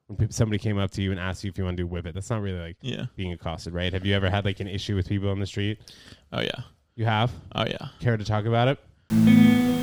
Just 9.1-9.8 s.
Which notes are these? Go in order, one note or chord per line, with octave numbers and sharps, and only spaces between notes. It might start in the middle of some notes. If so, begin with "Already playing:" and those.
Already playing: A2 E3
B3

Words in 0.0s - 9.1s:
when somebody came up to you and asked you if you want to do whip it, that's not really like Yeah. being accosted, right? Have you ever had like an issue with people on the street? Oh yeah. You have. Oh yeah. Care to talk about it?